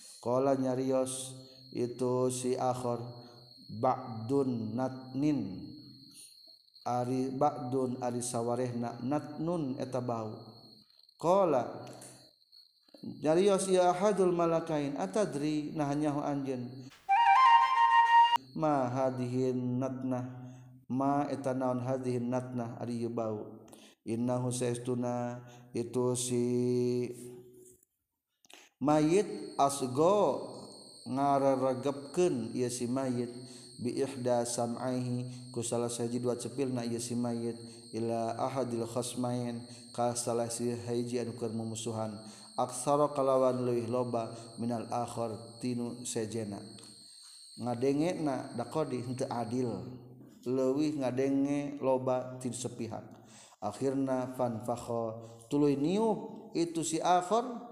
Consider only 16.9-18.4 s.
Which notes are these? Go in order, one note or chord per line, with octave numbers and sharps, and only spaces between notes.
G5
A#5
G5
C6
A#5
C6
A#5
A#5
A#5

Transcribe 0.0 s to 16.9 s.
Qala nyarios itu si akhir ba'dun natnin. Ari ba'dun ari sawarehna natnun eta bau. Qala nyarios ya ahadul malakain atadri nah nyaho anjeun.